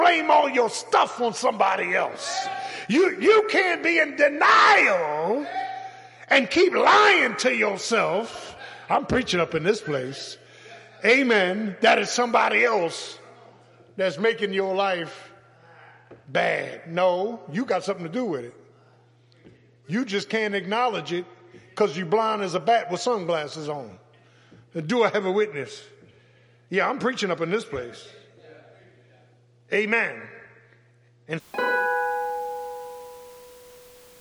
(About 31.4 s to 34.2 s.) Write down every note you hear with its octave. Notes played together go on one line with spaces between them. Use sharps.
B4 G#5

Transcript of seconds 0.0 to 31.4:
blame all your stuff on somebody else. You, you can't be in denial and keep lying to yourself. I'm preaching up in this place. Amen. That is somebody else that's making your life bad. No, you got something to do with it. You just can't acknowledge it because you're blind as a bat with sunglasses on. Do I have a witness? Yeah, I'm preaching up in this place. Amen. And